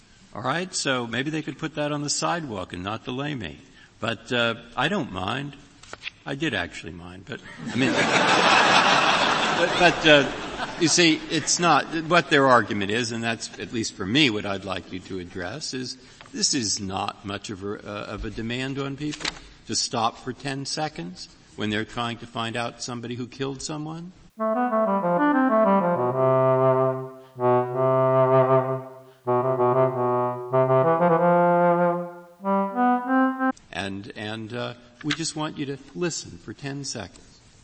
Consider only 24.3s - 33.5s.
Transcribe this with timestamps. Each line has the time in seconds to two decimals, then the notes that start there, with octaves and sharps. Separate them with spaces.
24.39 A3
24.55 B3
24.71 A3
24.86 G3
25.02 F3
25.18 D4
25.34 C4
25.50 A3
25.65 G3
25.81 F3
25.96 B2
26.12 C3
27.38 B2
27.70 C3
29.27 B2
29.42 C3
29.58 B2
29.74 C3
29.90 B2
30.52 C3
30.69 C3
30.84 E3
31.00 F3
31.09 E3
31.18 F3
32.42 G3
32.73 B3
33.05 C4
33.36 C4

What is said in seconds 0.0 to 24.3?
Alright, so maybe they could put that on the sidewalk and not delay me. But, uh, I don't mind. I did actually mind, but, I mean, but, but uh, you see, it's not, what their argument is, and that's, at least for me, what I'd like you to address is, this is not much of a, uh, of a demand on people to stop for 10 seconds when they're trying to find out somebody who killed someone.